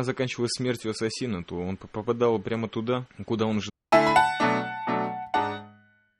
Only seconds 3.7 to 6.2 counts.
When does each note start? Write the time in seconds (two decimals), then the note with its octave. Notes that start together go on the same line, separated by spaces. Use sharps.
3.92 D3 A3 E4 E5 G#5
4.07 B5
4.16 F#5 A5
4.40 B2 F#3 A3 D4
4.87 B2 F#3 A3 D4
5.34 G#2 G#3 D4 F#5 A5